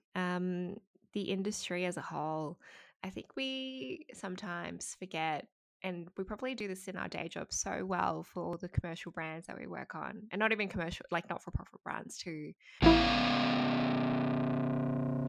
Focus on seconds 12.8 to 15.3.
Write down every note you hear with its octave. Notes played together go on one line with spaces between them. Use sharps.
A1 C#3 B3 E4 F5